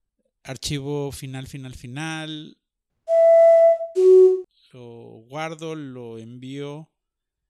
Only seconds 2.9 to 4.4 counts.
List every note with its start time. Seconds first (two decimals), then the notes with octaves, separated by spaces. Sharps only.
3.08 E5
3.96 F#4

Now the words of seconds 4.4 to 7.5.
lo guardo, lo envío